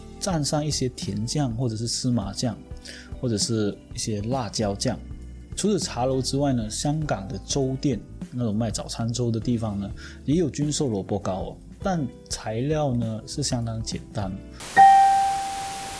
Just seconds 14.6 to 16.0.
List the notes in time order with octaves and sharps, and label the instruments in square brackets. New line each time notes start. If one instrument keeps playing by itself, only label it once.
[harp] G5 A#6